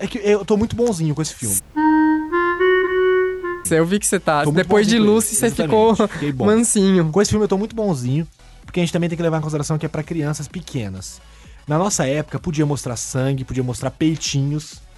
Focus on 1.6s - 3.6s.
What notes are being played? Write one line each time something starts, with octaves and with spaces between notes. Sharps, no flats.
D#4
F4
F#4
F4
F#4
F4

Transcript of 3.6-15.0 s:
Eu vi que você tá. Depois de Lucy, você ficou mansinho. Com esse filme eu tô muito bonzinho, porque a gente também tem que levar em consideração que é pra crianças pequenas. Na nossa época, podia mostrar sangue, podia mostrar peitinhos,